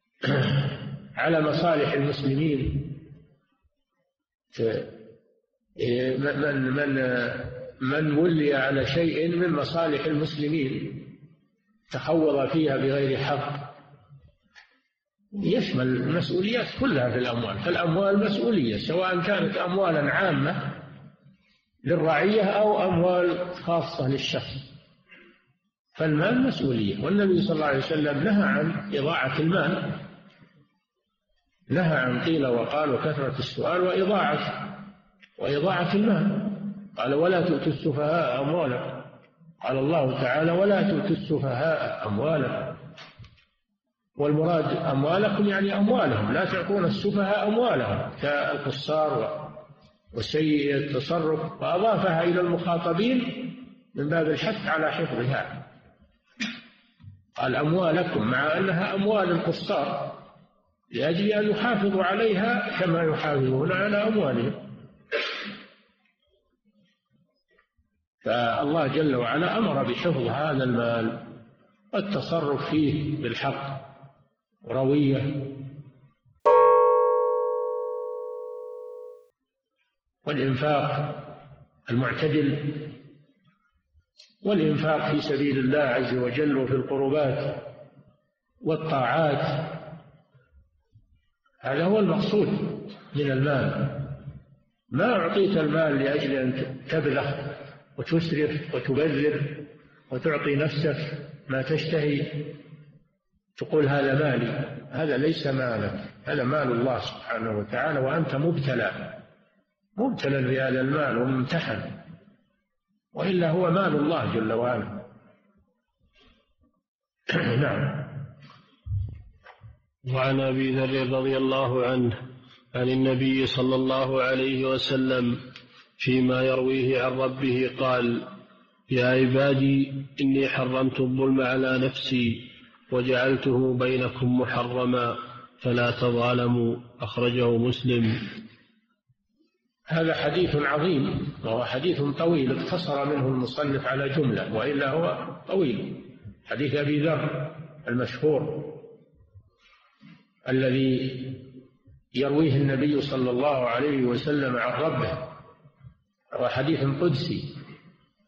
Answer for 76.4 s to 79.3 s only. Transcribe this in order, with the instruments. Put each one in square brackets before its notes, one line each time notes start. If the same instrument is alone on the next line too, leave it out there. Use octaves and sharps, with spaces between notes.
[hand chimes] A4 B4 D5 A#5 C#6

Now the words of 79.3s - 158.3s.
والإنفاق المعتدل. والإنفاق في سبيل الله عز وجل وفي القربات والطاعات. هذا هو المقصود من المال. ما أعطيت المال لأجل أن تبلغ وتسرف وتبذر وتعطي نفسك ما تشتهي. تقول هذا مالي هذا ليس مالك هذا مال الله سبحانه وتعالى وأنت مبتلى. مبتلى بهذا المال وممتحن. وإلا هو مال الله جل وعلا. نعم. وعن أبي ذر رضي الله عنه عن النبي صلى الله عليه وسلم فيما يرويه عن ربه قال يا عبادي إني حرمت الظلم على نفسي وجعلته بينكم محرما فلا تظالموا أخرجه مسلم. هذا حديث عظيم وهو حديث طويل اقتصر منه المصنف على جملة وإلا هو طويل. حديث أبي ذر المشهور الذي يرويه النبي صلى الله عليه وسلم عن ربه. هو حديث قدسي